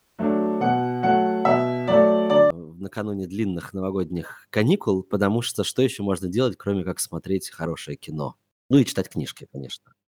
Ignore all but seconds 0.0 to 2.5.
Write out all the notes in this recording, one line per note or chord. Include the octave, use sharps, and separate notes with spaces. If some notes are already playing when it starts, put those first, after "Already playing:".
F#3 A3 D4
B2 F#5
F#3 A3 F#5
B2 E5
F#3 A3 D5
D3 D5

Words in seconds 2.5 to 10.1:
накануне длинных новогодних каникул, потому что что еще можно делать, кроме как смотреть хорошее кино? Ну и читать книжки, конечно.